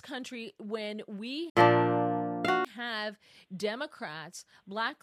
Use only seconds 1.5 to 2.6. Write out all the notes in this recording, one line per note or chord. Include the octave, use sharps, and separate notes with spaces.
A#2 F3 A#3 D4
F#4 F5